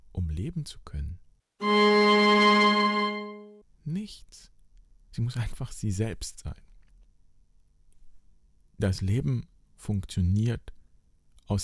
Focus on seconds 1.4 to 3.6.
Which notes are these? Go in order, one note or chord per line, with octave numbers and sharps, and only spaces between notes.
G#3 C6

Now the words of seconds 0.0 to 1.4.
um leben zu können?